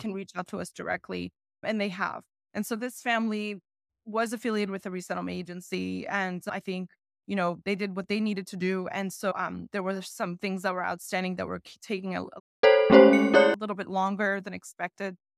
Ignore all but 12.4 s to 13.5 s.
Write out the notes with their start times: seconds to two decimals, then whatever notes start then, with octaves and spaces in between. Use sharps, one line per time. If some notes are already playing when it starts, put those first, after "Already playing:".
12.63 A4 C5 C#5
12.90 G#3 A3 C#4 G4 C5 C#5
13.13 C#7
13.34 E4 G#4 C#5 D5 F#6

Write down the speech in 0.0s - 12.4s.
can reach out to us directly, and they have. And so this family was affiliated with a resettlement agency, and I think you know they did what they needed to do. And so um, there were some things that were outstanding that were taking a, a